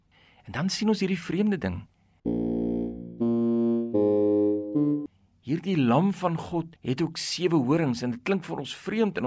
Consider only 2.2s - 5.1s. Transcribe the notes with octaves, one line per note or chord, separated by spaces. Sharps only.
A#1
A#2
G#2
D3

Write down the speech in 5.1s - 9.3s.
Hierdie lam van God het ook sewe horings en dit klink vir ons vreemd in